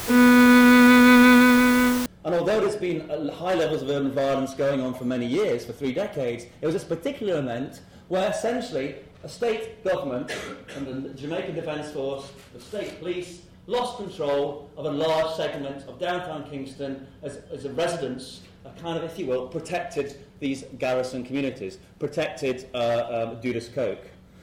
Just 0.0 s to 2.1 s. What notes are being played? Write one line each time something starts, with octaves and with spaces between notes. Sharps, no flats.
B3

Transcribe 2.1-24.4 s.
And although there's been high levels of urban violence going on for many years, for three decades, it was this particular event where essentially a state government and the Jamaican Defence Force, the state police, lost control of a large segment of downtown Kingston as, as a residence, a kind of, if you will, protected these garrison communities, protected uh, um, Dudus Coke.